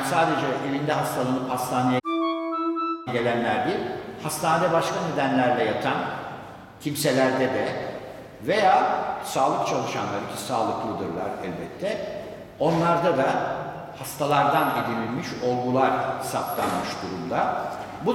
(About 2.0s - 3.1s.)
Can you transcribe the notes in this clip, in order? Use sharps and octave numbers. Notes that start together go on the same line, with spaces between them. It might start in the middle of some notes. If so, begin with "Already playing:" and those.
E4 D6
C#6
E6
E6